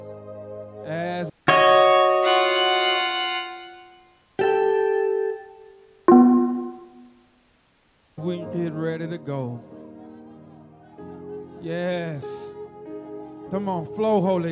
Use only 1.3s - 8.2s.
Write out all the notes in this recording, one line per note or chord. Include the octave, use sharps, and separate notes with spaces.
F#4 C#5 D#5
F4 F#5
G4 A4 G5
B3 F4